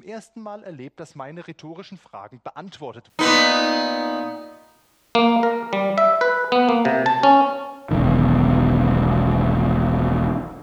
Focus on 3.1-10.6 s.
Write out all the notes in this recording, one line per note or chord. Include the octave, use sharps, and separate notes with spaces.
A#2 B3 D#4
A#3
A#4
G3
E5
B4
B3
A#3
C3
A5
C#4
E1 B1 D#3